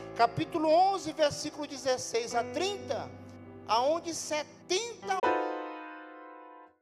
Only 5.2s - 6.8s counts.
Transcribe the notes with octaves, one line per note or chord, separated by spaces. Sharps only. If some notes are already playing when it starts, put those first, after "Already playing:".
D#4 F4 F#4 A4 B4 C5